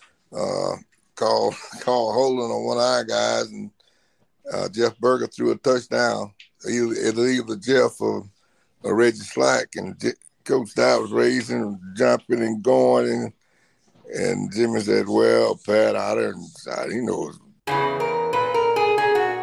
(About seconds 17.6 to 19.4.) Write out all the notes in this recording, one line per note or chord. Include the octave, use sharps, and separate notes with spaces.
E2 C#3 E3 G#4
A#4
A#2 B4
A#4
G#4
A#2 G#4
F#4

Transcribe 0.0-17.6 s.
uh, called called holding on one our guys, and uh, Jeff Burger threw a touchdown. Either, either either Jeff or, or Reggie Slack, and J- Coach Dye was raising, jumping, and going, and and Jimmy said, "Well, Pat, I didn't, I didn't know it was